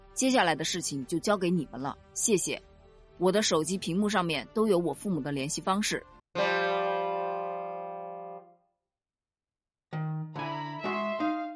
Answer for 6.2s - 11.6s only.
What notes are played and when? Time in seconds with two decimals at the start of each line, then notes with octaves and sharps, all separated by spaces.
6.35 F3 G3
9.93 D#3
10.36 D3 E4 G#5 A#5 B5
10.84 G#3 F#4 E5 C6
11.20 D#4 F5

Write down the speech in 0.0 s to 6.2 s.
接下来的事情就交给你们了，谢谢。我的手机屏幕上面都有我父母的联系方式。